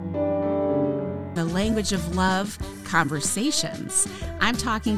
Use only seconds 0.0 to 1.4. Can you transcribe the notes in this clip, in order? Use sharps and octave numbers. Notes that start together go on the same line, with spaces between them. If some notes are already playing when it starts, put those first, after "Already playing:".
Already playing: F#2 E3
G3 D4
A3
C#3
F#2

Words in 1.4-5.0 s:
the Language of Love Conversations, I'm talking